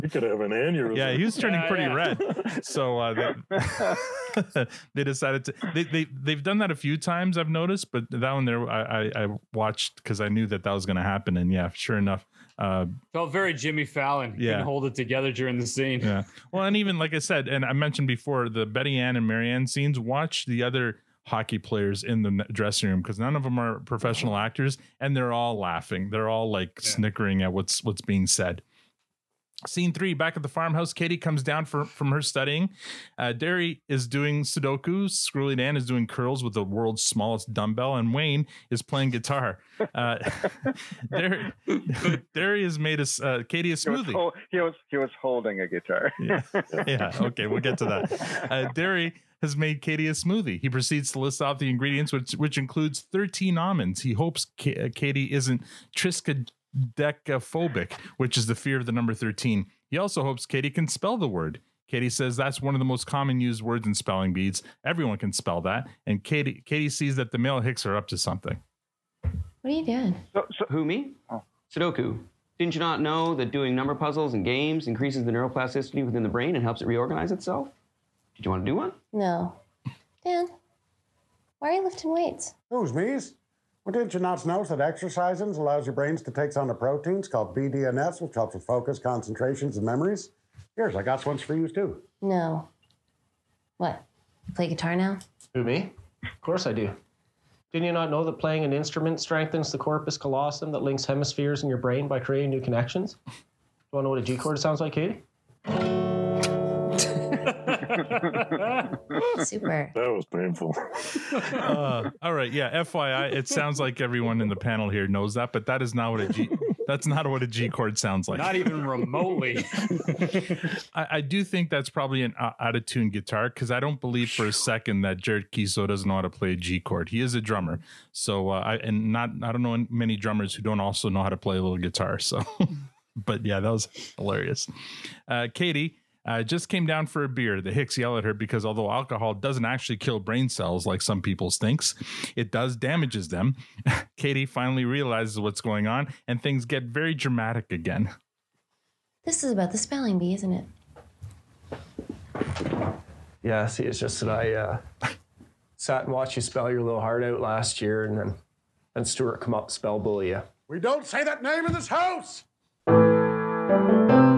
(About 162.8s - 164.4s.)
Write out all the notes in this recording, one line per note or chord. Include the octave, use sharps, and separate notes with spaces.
A2 E3 A3
G3
A3
C3 C4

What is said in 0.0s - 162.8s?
He could have an aneurysm. Yeah, he was turning Yeah, pretty yeah. red. So uh, they, they decided to. They, they they've done that a few times. I've noticed, but that one there, I I, I watched because I knew that that was going to happen. And yeah, sure enough, uh, Felt very Jimmy Fallon. Yeah. Couldn't hold it together during the scene. yeah. Well, and even like I said, and I mentioned before, the Betty Ann and Marianne scenes. Watch the other hockey players in the dressing room because none of them are professional actors, and they're all laughing. They're all like snickering at what's what's being said. Scene three, back at the farmhouse, Katy comes down for, from her studying. Uh, Daryl is doing Sudoku. Squirrelly Dan is doing curls with the world's smallest dumbbell, and Wayne is playing guitar. Uh, Daryl, Daryl has made us uh, Katy a He was, smoothie. he was he was holding a guitar. Yeah. yeah. Okay. We'll get to that. Uh, Daryl has made Katy a smoothie. He proceeds to list off the ingredients, which which includes 13 almonds. He hopes Ka- uh, Katy isn't triskaidekaphobic, which is the fear of the number 13. He also hopes Katy can spell the word. Katy says that's one of the most common used words in spelling bees. Everyone can spell that. And Katy Katy sees that the male Hicks are up to something. What are you doing? Who, me? Sudoku. Didn't you not know that doing number puzzles and games increases the neuroplasticity within the brain and helps it reorganize itself? Did you want to do one? No. Dan, why are you lifting weights? Who's me's? Well, didn't you not know that exercising allows your brains to take on the proteins called BDNFs, which helps with focus, concentrations, and memories? Here's, I got ones for you too. No. What? You play guitar now? Who, me? Of course I do. Didn't you not know that playing an instrument strengthens the corpus callosum that links hemispheres in your brain by creating new connections? Do you want to know what a G chord sounds like, Katy? Super. That was painful. uh, all right, yeah. FYI, it sounds like everyone in the panel here knows that, but that is not what a G That's not what a G chord sounds like. Not even remotely. I, I do think that's probably an uh, out of tune guitar because I don't believe for a second that Jared Keeso doesn't know how to play a G chord. He is a drummer, so uh, I and not I don't know many drummers who don't also know how to play a little guitar. So, but yeah, that was hilarious. Uh, Katy. Uh, just came down for a beer. The Hicks yell at her because although alcohol doesn't actually kill brain cells like some people thinks, it does damages them. Katy finally realizes what's going on, and things get very dramatic again. This is about the spelling bee, isn't it? Yeah, see, it's just that I uh, sat and watched you spell your little heart out last year, and then then Stewart come up spell bully you. We don't say that name in this house.